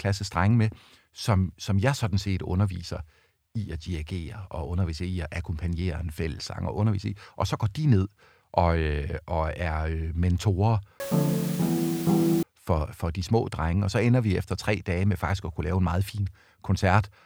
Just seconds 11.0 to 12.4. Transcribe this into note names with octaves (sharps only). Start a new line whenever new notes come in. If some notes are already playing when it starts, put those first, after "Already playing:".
Already playing: C#5
D3 F3 A3 C4
E3 G3 B3
E3 G3 B3